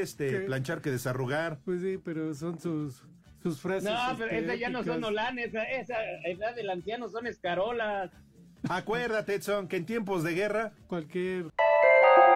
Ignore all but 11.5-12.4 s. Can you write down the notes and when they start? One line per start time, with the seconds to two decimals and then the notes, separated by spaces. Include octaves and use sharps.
11.59 D5 E5 A5 B5 B6
11.83 C5 C7
12.02 C#5 F#5 G5 A#5 D#6
12.16 F4 F5 G5 D#6